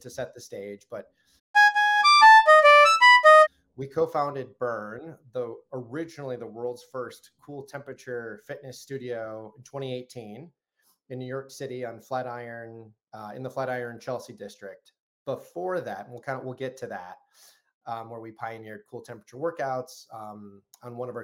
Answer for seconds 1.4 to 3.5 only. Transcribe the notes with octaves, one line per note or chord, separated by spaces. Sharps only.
G#5
G#5
D6
A5
D#5
D5
E6
B5
D#5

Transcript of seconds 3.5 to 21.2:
we co-founded Brrrn, the originally the world's first cool temperature fitness studio in 2018 in New York City on Flatiron uh, in the Flatiron Chelsea district. Before that, we'll kind of we'll get to that, um, where we pioneered cool temperature workouts. Um, on one of our